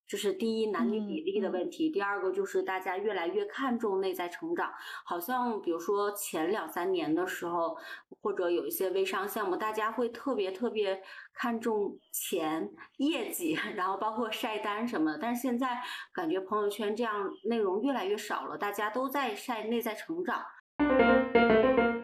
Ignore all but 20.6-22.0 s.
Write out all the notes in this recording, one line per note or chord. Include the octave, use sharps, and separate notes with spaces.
D4
C4
A#3
C4
A#3
A3
C4
A#3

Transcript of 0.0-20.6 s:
就是第一，男女比例的问题；第二个就是大家越来越看重内在成长。好像比如说前两三年的时候，或者有一些微商项目，大家会特别特别看重钱、业绩，然后包括晒单什么的。但是现在感觉朋友圈这样内容越来越少了，大家都在晒内在成长。